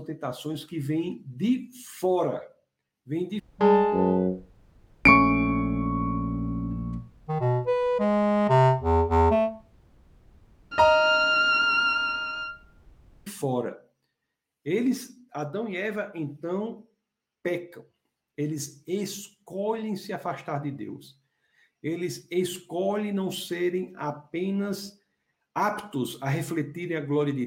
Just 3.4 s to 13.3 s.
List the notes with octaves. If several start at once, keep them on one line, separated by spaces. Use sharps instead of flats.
G3 G#3 A5
F#2 B4
A#1 A3 C#4 C#6 C#7 D7
D#3
B2
B4
G#3
C3
E2
E2
A3
D#5 A#5 F6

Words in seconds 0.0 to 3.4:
tentações que vêm de fora. Vêm de